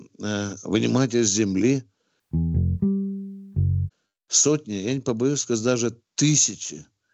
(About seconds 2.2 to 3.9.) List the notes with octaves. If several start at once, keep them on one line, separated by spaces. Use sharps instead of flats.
E2
F1
G3
F#1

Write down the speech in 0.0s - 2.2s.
э, вынимать из земли